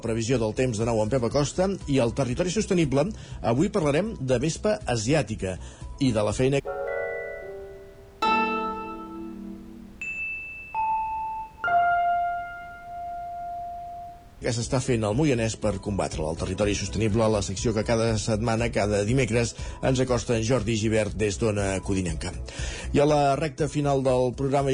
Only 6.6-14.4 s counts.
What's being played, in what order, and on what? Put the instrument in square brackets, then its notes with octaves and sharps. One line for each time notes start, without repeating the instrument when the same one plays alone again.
[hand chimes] G#4 A#4 C#5 F#5 E6 F6
D5 E5 F#6 B6
G4
[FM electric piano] G3 A#3 E4 [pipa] A4 [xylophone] E6
[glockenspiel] E7
A5
[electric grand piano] F5 F6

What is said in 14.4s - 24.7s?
que s'està fent al Moianès per combatre El territori sostenible, la secció que cada setmana, cada dimecres, ens acosta en Jordi Givert des d'Ona Codinenca. I a la recta final del programa,